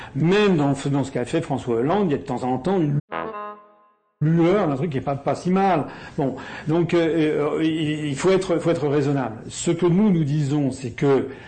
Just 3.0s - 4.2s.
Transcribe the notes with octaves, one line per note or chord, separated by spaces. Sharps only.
E2 G#3
A3
G#3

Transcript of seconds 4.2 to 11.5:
lueur, un truc qui est pas, pas si mal. Bon, donc euh, euh, il faut être, faut être raisonnable. Ce que nous nous disons, c'est que